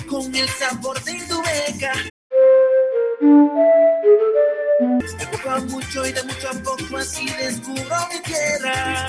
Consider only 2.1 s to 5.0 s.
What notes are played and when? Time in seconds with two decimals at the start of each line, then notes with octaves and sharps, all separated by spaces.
2.33 C5
2.93 A#4
3.21 D4
3.56 E5
4.04 G#4
4.18 A4
4.34 D5
4.80 B3